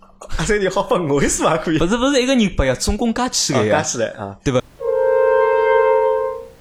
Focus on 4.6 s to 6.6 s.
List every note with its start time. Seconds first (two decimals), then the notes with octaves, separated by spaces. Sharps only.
4.81 A4 A#4 C5